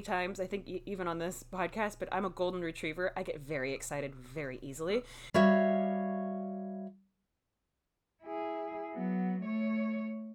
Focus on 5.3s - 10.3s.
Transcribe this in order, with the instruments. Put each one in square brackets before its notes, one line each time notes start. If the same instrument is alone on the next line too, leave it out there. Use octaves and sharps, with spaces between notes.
[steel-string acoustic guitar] G3 F#4 C#5 E5 F5
[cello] E4 G#4
F#3 B3
A3 C#5